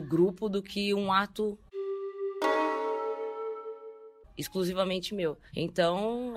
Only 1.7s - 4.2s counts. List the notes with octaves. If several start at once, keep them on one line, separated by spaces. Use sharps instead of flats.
G4
C#4 D#4 A4